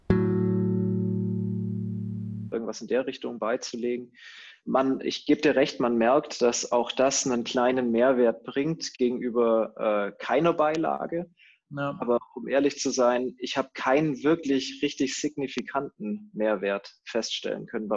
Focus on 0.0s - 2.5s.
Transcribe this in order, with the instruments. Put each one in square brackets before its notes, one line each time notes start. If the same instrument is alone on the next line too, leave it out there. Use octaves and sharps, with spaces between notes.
[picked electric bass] A2 F#3